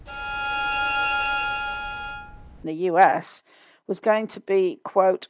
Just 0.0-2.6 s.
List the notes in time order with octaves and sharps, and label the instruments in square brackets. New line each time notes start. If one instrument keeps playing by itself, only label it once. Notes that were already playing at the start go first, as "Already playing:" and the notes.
[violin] G#5 F6